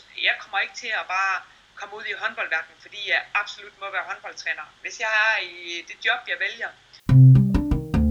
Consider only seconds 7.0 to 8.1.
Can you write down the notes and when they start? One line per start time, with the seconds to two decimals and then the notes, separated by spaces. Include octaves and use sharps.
7.09 C3
7.35 G3
7.54 D4
7.71 D#3
7.94 D2